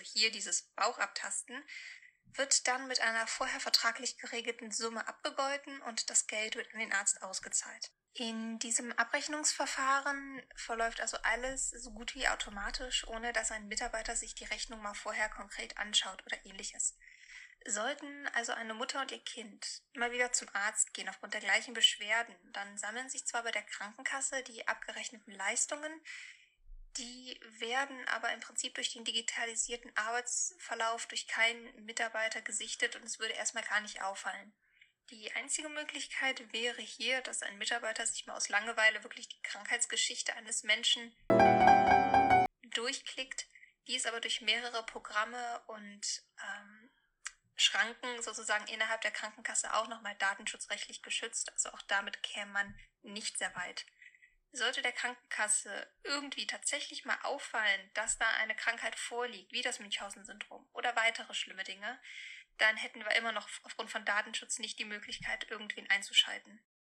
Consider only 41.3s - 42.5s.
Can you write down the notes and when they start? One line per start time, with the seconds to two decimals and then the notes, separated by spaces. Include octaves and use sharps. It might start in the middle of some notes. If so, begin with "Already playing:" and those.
Already playing: A#2 G3 A#3 C#4 E4 E5
41.39 G5
41.45 F#5
41.60 F#5
41.67 G5
41.87 F#5
41.91 G5
42.14 G5
42.30 F#5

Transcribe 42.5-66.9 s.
durchklickt, dies aber durch mehrere Programme und ähm, Schranken sozusagen innerhalb der Krankenkasse auch nochmal datenschutzrechtlich geschützt. Also auch damit käme man nicht sehr weit. Sollte der Krankenkasse irgendwie tatsächlich mal auffallen, dass da eine Krankheit vorliegt, wie das Münchhausen-Syndrom oder weitere schlimme Dinge, dann hätten wir immer noch aufgrund von Datenschutz nicht die Möglichkeit, irgendwen einzuschalten.